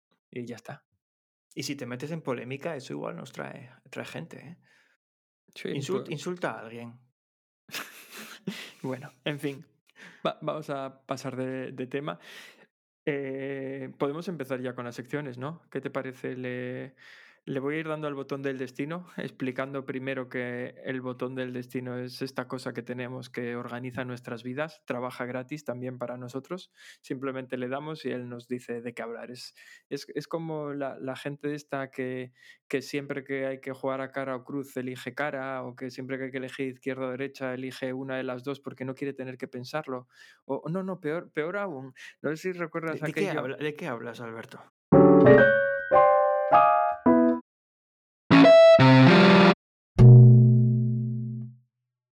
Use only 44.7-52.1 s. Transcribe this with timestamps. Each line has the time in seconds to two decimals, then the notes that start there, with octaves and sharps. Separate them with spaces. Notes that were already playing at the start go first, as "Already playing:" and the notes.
44.92 D3 F#3 C#4 G4 A4 C#5
45.24 C3 G#3 A3 G#4 D5 A#6
45.38 C#5 F#6 G6
45.91 C5 D5 G5 C6
46.51 D#5 F5 G#5 D6 D#6
47.06 B3 E4
48.31 E3 C#4
48.45 E5
48.79 C3
49.07 F3 G3
49.99 B2 A3